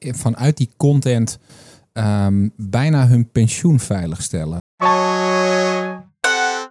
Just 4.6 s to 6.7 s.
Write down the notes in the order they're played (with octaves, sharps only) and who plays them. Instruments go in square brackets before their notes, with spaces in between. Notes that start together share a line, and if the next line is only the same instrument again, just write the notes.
[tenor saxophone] F#3 [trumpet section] C#5 D#5 G#5 [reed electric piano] A5 C#6
[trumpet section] C4 G4 A4 [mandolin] F#5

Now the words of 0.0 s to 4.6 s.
vanuit die content um, bijna hun pensioen veiligstellen.